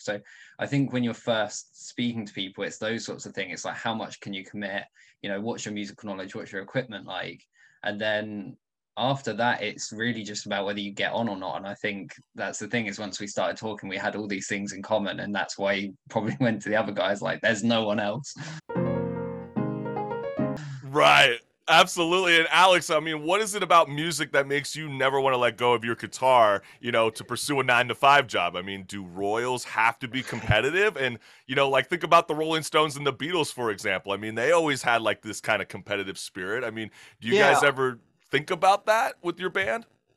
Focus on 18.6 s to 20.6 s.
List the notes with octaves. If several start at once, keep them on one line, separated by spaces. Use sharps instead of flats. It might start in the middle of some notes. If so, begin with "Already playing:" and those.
A#4
F2 C3 F3 A#3 C5
C#5
A#4
A#4
C3 D#3 G#3
A#4
G#4
A#4
C#5
C#3 G#3 C4 D#5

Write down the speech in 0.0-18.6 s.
So I think when you're first speaking to people, it's those sorts of things. It's like how much can you commit? You know, what's your musical knowledge? What's your equipment like? and then after that it's really just about whether you get on or not and i think that's the thing is once we started talking we had all these things in common and that's why he probably went to the other guys like there's no one else